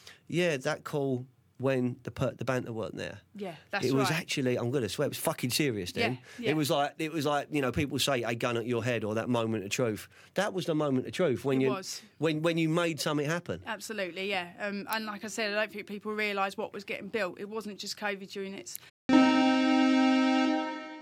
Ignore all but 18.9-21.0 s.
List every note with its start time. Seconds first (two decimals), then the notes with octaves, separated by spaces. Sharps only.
19.09 C4 D#4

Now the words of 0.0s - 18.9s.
yeah, that call when the per- the banter weren't there. Yeah, that's it was right. actually I'm going to swear it was fucking serious then. Yeah, yeah. It was like it was like you know people say a gun at your head or that moment of truth. That was the moment of truth when It you was. when when you made something happen. Absolutely, yeah. Um, and like I said, I don't think people realise what was getting built. It wasn't just COVID units.